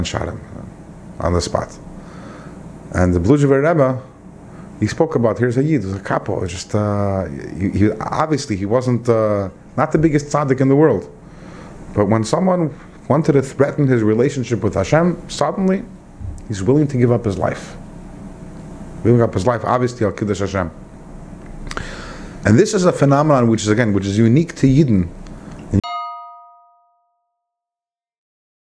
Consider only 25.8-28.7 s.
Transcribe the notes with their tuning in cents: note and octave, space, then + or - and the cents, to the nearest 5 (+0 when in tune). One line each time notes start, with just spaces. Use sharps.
F5 +0 A#5 +40 D#6 +0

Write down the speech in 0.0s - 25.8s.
shot him on the spot. And the Bluzhever Rebbe, he spoke about here's a Yid, he's a. It's Just uh, he, he, obviously he wasn't uh, not the biggest tzaddik in the world, but when someone wanted to threaten his relationship with Hashem, suddenly he's willing to give up his life. Giving up his life, obviously, al kiddush Hashem. And this is a phenomenon which is again, which is unique to Yidden and